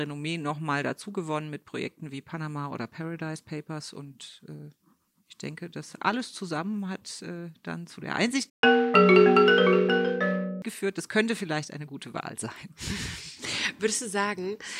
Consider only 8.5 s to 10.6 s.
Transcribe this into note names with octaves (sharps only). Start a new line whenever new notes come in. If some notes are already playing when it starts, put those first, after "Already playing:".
B3 A#4
F#3 G#4
F#4
G#4
B3
G#4
A#4
F#3 B4
F#4
G#4
B3 A#4
B4
F#3 C#5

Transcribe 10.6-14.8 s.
geführt, das könnte vielleicht eine gute Wahl sein. Würdest du sagen,